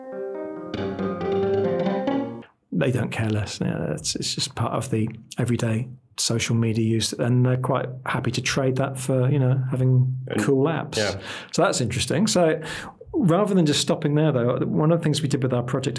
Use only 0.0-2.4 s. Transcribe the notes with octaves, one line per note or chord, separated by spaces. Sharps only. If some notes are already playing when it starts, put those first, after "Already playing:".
Already playing: C4
G3
D#4
F3
G#2
G2 C#4
G2 F3
F2 G4
G2
G#2 G3
G#2
F3 C4
F3
G3 C4
A#2 C#4